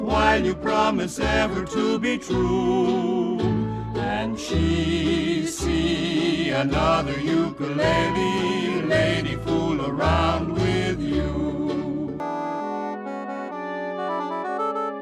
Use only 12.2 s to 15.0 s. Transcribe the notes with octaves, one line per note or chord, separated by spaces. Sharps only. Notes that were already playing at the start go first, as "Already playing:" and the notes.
Already playing: F#2 E3 B3 D4 E4 G#4
G#3 B3 F#4
C#4
C#4
F#3 C#4 D4 G#4 D5
F#4
E4
D4
E4
G#3 C#4 F#4 G#4 D5
A4
A4